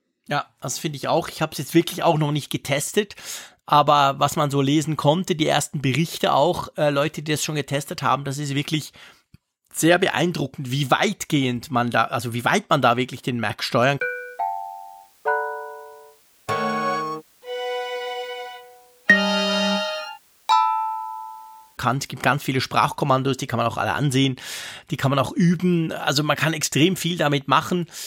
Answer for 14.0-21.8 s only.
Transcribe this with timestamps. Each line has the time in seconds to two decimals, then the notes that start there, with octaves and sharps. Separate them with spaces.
14.01 B4 F#6 G6 D7
14.39 F5 G5 A5
15.25 A4 D5 F#5 A#5 B5 F#6
16.49 D#3 A3 C#5 F#5 C#6
17.48 B4 F#5
19.10 G3 D#5 G#5 A5 F6 A#6
20.49 A5 B5 E6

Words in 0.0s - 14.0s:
Ja, das finde ich auch. Ich habe es jetzt wirklich auch noch nicht getestet, aber was man so lesen konnte, die ersten Berichte auch, äh, Leute, die das schon getestet haben, das ist wirklich sehr beeindruckend, wie weitgehend man da, also wie weit man da wirklich den Mac steuern